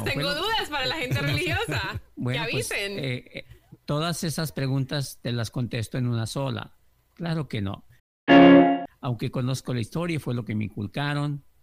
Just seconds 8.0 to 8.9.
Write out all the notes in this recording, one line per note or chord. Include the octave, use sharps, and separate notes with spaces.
C#3 F3 C#4 F4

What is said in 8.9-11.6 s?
aunque conozco la historia, fue lo que me inculcaron,